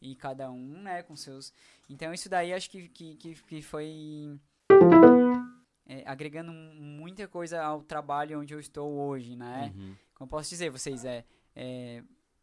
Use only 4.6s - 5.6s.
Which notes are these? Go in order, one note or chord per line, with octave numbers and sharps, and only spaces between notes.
G4
F3
E4
B3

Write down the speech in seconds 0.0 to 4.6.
E cada um, né, com seus. Então isso daí acho que, que, que, que foi